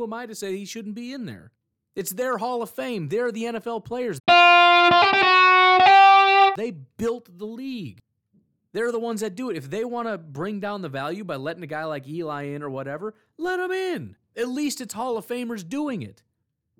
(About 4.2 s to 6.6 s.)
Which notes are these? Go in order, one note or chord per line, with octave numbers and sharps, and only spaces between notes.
F4
F4
G4
G4
F#4
F#4
G4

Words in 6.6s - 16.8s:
They built the league. They're the ones that do it. If they want to bring down the value by letting a guy like Eli in or whatever, let him in. At least it's Hall of Famers doing it.